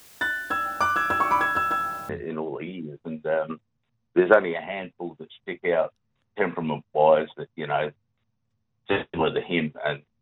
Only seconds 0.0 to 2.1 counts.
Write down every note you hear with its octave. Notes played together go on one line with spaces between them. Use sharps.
F#6 A6
E6 G#6
D6 F#6
E6 G#6
E6 G#6
C#6 E6
B5 D6
E6 G#6
E6 G#6
E6 G#6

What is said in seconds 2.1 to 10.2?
uh, in all the years, and um, there's only a handful that stick out temperament-wise that you know similar to him, and